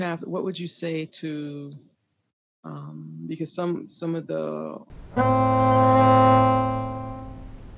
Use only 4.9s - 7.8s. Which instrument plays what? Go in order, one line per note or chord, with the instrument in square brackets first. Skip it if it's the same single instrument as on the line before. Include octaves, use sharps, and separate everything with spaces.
[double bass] A2 C4